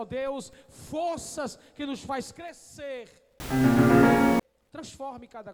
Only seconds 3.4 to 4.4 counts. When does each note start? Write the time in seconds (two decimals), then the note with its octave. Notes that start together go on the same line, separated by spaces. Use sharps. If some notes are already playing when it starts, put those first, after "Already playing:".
3.50 C3
3.64 A#2
3.77 A#2 C#3
3.90 C#3 F3
4.03 A#3 C#4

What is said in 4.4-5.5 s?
Transforme cada